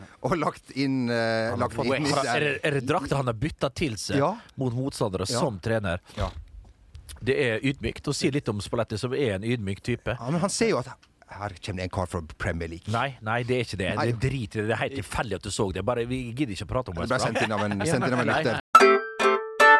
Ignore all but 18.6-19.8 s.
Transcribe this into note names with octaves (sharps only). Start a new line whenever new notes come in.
E6
A3 C4 G4 G6
A3 C4 G4
D4 A4 E6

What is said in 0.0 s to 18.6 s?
Og lagt inn, uh, lagt inn er, er, det- drakta han har bytta til seg Ja. mot motstandere Ja. som trener? Ja. Det er ydmykt. Og si litt om Spalletti, som er en ydmyk type. Ja, men han ser jo at her kommer det en kar fra Premier League. Nei, nei, det er ikke det. Nei. Det driter i det. Det er helt tilfeldig at du så det. Bare, vi gidder ikke å prate om Det det. ble sendt inn av en, sendt inn av en lytter.